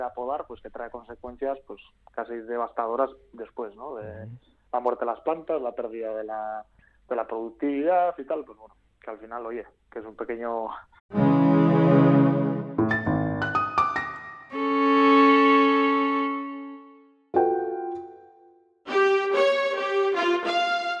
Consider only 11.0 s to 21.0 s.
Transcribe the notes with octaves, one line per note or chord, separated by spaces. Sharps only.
C#3 E3 G#3
A2
A6
G#1
F#6
D#6
D6
A#6
C#4 A4
F4 F#4 A4 B4 F#5 G5
G4
C#5
G4
F4
F5